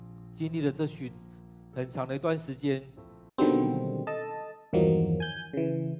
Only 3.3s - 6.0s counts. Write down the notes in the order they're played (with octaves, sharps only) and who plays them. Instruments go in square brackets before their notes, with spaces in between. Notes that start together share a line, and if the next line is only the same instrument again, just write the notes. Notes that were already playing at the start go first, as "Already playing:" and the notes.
[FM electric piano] B2 D3 D#3 F#3 G3 C4
A4 D#5 A5
E2 G2 D#3 F3 F#3 A#3
G#5 G6
C#3 E3